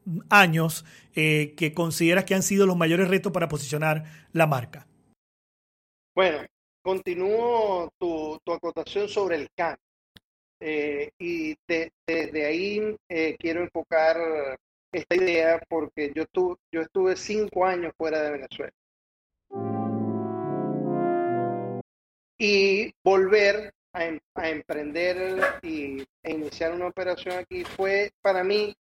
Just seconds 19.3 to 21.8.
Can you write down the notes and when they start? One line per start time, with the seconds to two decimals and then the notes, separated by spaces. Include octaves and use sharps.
19.53 A2 F3 G#3 C#4 F4 G4
19.97 E4 F#4
20.41 D3 F3 G#3 C4 D#4
20.84 D#4 F4
21.28 B2 G3 B3 D#4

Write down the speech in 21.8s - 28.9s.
Y volver a, em, emprender y, e iniciar una operación aquí fue para mí